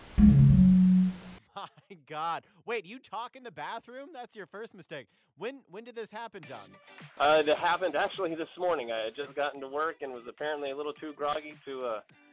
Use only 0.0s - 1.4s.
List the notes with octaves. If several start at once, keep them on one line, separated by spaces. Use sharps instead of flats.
G#3
C#3
E3
F#3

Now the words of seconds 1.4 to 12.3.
my God! Wait, you talk in the bathroom? That's your first mistake. When when did this happen, John? Uh, it happened actually this morning. I had just gotten to work and was apparently a little too groggy to uh,